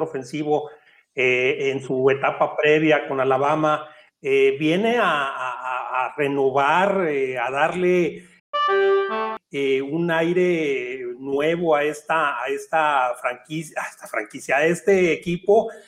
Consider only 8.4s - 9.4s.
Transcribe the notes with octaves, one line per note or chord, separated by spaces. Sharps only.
D5
G4
A3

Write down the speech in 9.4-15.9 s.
eh, un aire nuevo a esta, a esta franquicia, a esta franquicia, a este equipo